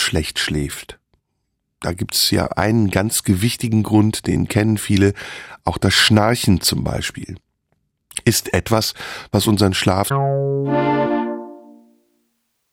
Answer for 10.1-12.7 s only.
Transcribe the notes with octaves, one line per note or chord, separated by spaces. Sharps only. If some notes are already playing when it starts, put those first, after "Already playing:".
Already playing: C#3
A#3 D4 F4